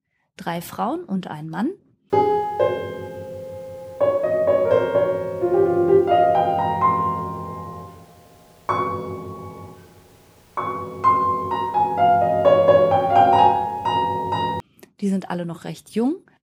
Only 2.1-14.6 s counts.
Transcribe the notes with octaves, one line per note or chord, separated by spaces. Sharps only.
G#4
C5
C#5
D#5
C#5
A#4
C5
C#5
F4
G4
F4
G4
F5
D#5
G5
A#5
C6
C#6
C#6
C6
A#5
G#5
F5
D#5
C#5
C#5
G5
F5
G5
A#5
G#5
A#5
A#5